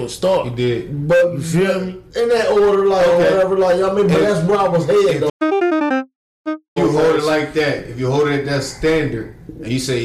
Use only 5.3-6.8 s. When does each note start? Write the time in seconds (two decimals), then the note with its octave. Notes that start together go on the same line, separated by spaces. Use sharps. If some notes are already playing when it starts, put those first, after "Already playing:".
5.42 D#4
5.51 G4
5.61 F4
5.72 D#4
5.81 D4
5.91 C4
6.47 D#4